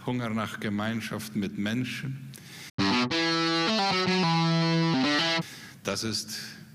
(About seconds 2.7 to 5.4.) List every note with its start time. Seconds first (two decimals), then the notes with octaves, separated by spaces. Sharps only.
2.79 G2
2.91 B2
3.11 E3
3.67 A3
3.79 G3
3.92 F#3
4.07 F#3
4.24 E3
4.94 C3
5.04 D3
5.18 E3